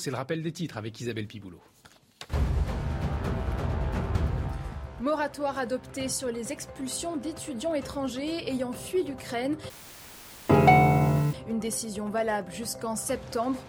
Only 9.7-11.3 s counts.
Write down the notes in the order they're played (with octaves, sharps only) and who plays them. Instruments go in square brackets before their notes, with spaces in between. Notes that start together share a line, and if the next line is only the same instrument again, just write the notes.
[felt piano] F1 [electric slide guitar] D3 [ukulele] G#4 A#4 G#5
[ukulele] F#5